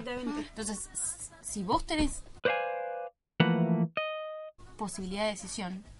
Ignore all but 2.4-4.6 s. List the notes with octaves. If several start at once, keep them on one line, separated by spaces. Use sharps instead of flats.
B4 C5 D5 E5 F5 G#5
E3 F3 A3 A#3 B4 F#5
D#5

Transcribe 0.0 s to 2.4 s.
Exactamente. Entonces, si vos tenés